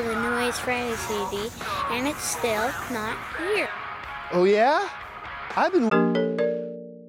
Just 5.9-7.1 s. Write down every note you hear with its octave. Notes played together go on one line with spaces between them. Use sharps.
F3 A#3 D4 G4 A#4
A4 C#5
A#4 D5